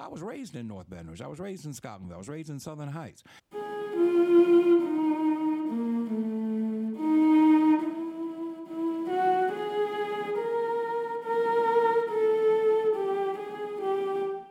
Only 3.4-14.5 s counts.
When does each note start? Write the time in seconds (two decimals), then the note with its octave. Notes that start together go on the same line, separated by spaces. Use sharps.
3.54 G#4
3.97 F4
4.83 D#4
5.68 A#3
6.11 A3
6.96 D#4
7.82 E4
8.67 E4
9.10 F#4
9.53 G#4
10.39 A#4
11.24 A#4
12.10 A4
12.96 G4
13.39 G#4
13.81 G4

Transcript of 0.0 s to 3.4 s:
I was raised in North Baton. I was raised in Scotlandville. I was raised in Southern Heights,